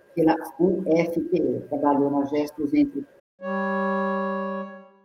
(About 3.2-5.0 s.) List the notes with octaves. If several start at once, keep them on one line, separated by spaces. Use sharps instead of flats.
G3 C#5